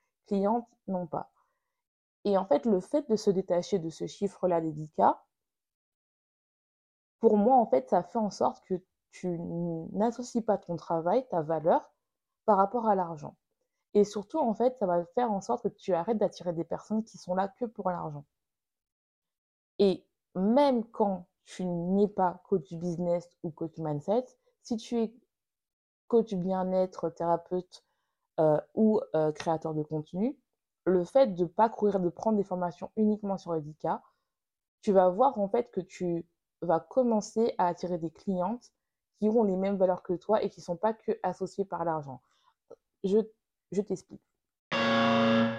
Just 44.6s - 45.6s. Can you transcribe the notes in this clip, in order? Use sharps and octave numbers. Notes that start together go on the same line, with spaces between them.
A#2 C#5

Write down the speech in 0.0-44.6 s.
clientes n'ont pas. Et en fait, le fait de se détacher de ce chiffre-là d'Edika, pour moi, en fait, ça fait en sorte que tu n'associes pas ton travail, ta valeur, par rapport à l'argent. Et surtout, en fait, ça va faire en sorte que tu arrêtes d'attirer des personnes qui sont là que pour l'argent. Et même quand tu n'es pas coach business ou coach mindset, si tu es coach bien-être, thérapeute euh, ou euh, créateur de contenu, le fait de pas courir, de prendre des formations uniquement sur Edika, tu vas voir en fait que tu vas commencer à attirer des clientes qui ont les mêmes valeurs que toi et qui sont pas que associées par l'argent. Je, je t'explique.